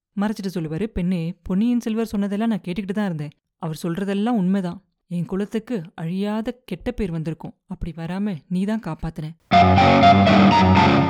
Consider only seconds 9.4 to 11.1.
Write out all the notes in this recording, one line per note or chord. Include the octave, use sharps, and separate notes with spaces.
F#2 F5
C#3 F#3 A#3 C#4 G5
G2 F5
D3 G3 A#3 D#4 E5
F#2 A#5
C#3 F3 G#3 A5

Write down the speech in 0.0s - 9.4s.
மறைச்சிட்டு சொல்லுவாரு பெண்ணே பொன்னியின் செல்வர் சொன்னதெல்லாம் நான் கேட்டுக்கிட்டு தான் இருந்தேன். அவர் சொல்றதெல்லாம் உண்மைதான். என் குலத்துக்கு அழியாத கெட்ட பேர் வந்திருக்கும். அப்படி வராம நீ தான் காப்பாத்தின.